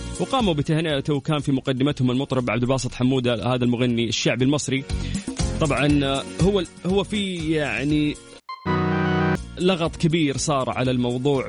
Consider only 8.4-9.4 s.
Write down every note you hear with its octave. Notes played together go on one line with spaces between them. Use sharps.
C6
F#2 D#3 F#3 B3 B5
G5
F#5
G5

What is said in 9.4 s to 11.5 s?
لغط كبير صار على الموضوع.